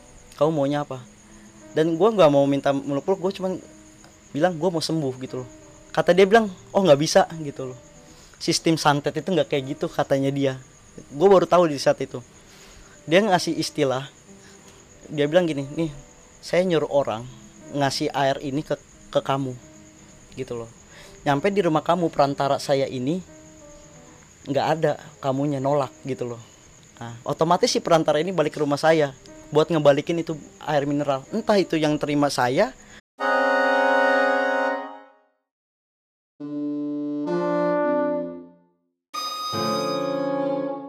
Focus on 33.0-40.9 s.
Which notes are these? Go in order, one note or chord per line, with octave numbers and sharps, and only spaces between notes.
C4 C#4 G#4 D#5 F#5 A#5
D3
F3 D4
F2
D#6
D3 F3 A3 C#4